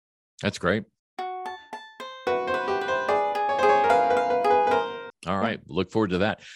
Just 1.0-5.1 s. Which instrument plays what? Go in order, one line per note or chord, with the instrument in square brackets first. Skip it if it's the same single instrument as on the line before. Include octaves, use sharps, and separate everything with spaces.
[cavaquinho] F#4
A5
A5
C5
[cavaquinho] F#4 [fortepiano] B4
[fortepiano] C5
[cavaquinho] B4
[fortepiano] G4
[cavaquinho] B4
[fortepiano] C5
[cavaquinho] G#4 [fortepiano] D5
[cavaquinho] G#4
[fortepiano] C#5
[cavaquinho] G#4 [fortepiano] C5
[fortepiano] C#5
A#4
[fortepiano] B4 [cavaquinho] F5
[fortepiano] B4
[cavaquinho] F5
[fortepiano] B4
[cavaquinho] G#4
[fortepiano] B4
B4
[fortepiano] A#4 [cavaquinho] C5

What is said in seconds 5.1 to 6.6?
All right, look forward to that.